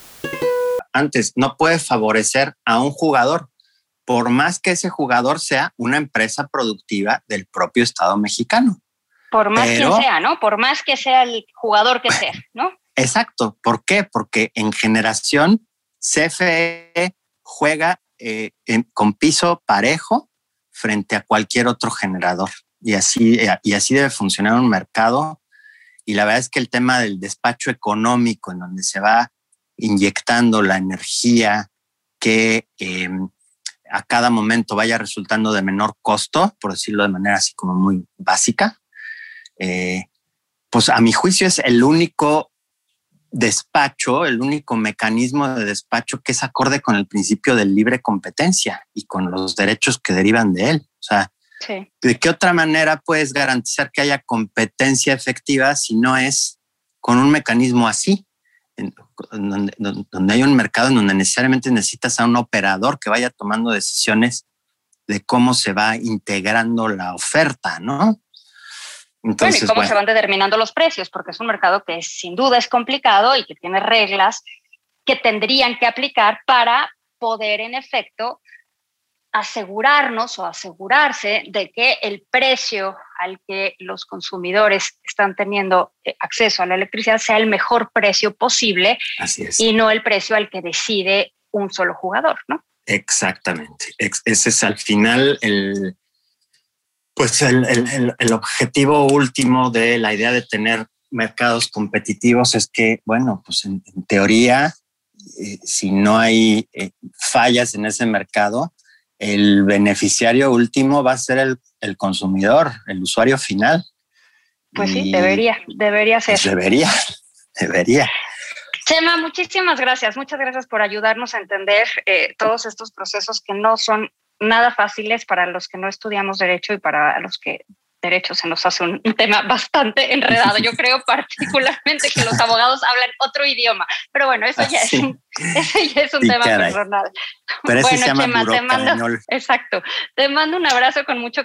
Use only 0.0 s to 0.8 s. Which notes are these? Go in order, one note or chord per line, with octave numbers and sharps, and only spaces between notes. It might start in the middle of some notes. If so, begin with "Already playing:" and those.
C#5
C5
B4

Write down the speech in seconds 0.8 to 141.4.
antes, no puede favorecer a un jugador, por más que ese jugador sea una empresa productiva del propio Estado mexicano. Por más Pero- quien sea, ¿no? Por más que sea el jugador que sea, ¿no? Exacto. ¿Por qué? Porque en generación CFE juega eh, en- con piso parejo frente a cualquier otro generador. Y así, y así debe funcionar un mercado. Y la verdad es que el tema del despacho económico, en donde se va inyectando la energía que eh, a cada momento vaya resultando de menor costo, por decirlo de manera así como muy básica, eh, pues a mi juicio es el único despacho, el único mecanismo de despacho que es acorde con el principio de libre competencia y con los derechos que derivan de él. O sea, Sí. ¿de qué otra manera puedes garantizar que haya competencia efectiva si no es con un mecanismo así? Donde, donde- hay un mercado en donde necesariamente necesitas a un operador que vaya tomando decisiones de cómo se va integrando la oferta, ¿no? Bueno, Entonces, y cómo bueno, se van determinando los precios, porque es un mercado que sin duda es complicado y que tiene reglas que tendrían que aplicar para poder, en efecto, asegurarnos o asegurarse de que el precio al que los consumidores están teniendo eh, acceso a la electricidad sea el mejor precio posible así es. y no el precio al que decide un solo jugador, ¿no? Exactamente. Ex- Ese es al final el, pues el, el- el- el objetivo último de la idea de tener mercados competitivos es que, bueno, pues en, en teoría, eh, si no hay eh, fallas en ese mercado, el beneficiario último va a ser el, el consumidor, el usuario final. Pues sí, debería, debería ser. pues, debería, debería. Chema, muchísimas gracias. Muchas gracias por ayudarnos a entender eh, todos estos procesos que no son nada fáciles para los que no estudiamos derecho y para los que derecho se nos hace un, un tema bastante enredado. Yo creo particularmente que los abogados hablan otro idioma, pero bueno, eso ya, Ah, Sí. es, un, eso ya es un Sí, tema caray. personal. Pero ese Bueno, se llama Chema, te mando-. Exacto. Te mando un abrazo con mucho